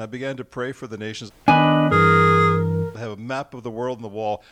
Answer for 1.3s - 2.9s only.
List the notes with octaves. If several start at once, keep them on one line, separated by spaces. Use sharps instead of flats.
D#3 B3 D4 D#5 G#5 B5 F#6
G2 E3 G#4 A#4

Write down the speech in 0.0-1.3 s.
I began to pray for the nations.